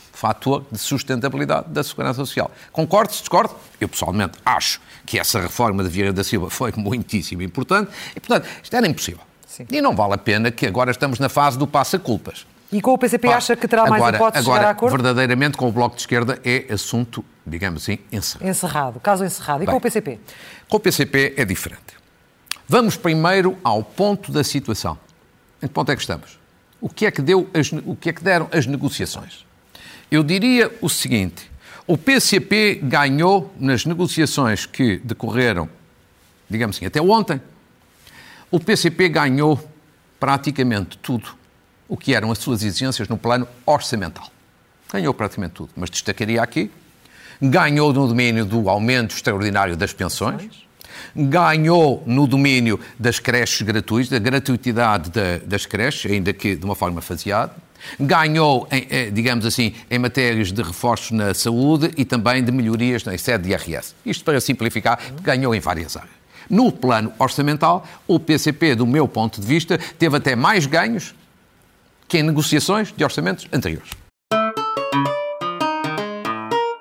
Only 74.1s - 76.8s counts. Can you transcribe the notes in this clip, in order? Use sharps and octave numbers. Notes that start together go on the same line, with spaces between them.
A3
A4
C#5
C#3
D5
F3
D#4
D#3
G#3
A2
A#4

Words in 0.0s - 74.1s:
fator de sustentabilidade da segurança social. Concordo, se discordo? Eu pessoalmente acho que essa reforma de Vieira da Silva foi muitíssimo importante e, portanto, isto era impossível. Sim. E não vale a pena que agora estamos na fase do passa-culpas. E com o PCP Pá, acha que terá mais agora, hipóteses agora, de chegar a acordo? verdadeiramente, com o Bloco de Esquerda é assunto, digamos assim, encerrado. Encerrado, caso encerrado. E Bem, com o PCP? Com o PCP é diferente. Vamos primeiro ao ponto da situação. Em que ponto é que estamos? O que é que, deu as, o que, é que deram as negociações? Eu diria o seguinte: o PCP ganhou nas negociações que decorreram, digamos assim, até ontem. O PCP ganhou praticamente tudo o que eram as suas exigências no plano orçamental. Ganhou praticamente tudo, mas destacaria aqui. Ganhou no domínio do aumento extraordinário das pensões, ganhou no domínio das creches gratuitas, da gratuitidade das creches, ainda que de uma forma faseada, ganhou, em, eh, digamos assim, em matérias de reforços na saúde e também de melhorias na sede de IRS. Isto para simplificar, ganhou em várias áreas. No plano orçamental, o PCP, do meu ponto de vista, teve até mais ganhos que em negociações de orçamentos anteriores.